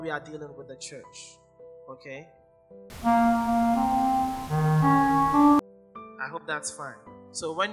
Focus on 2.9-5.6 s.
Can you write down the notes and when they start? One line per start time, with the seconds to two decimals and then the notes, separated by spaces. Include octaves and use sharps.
3.04 A#3
3.46 A#3
3.76 C4
4.50 D#3
4.82 C#4
5.33 D4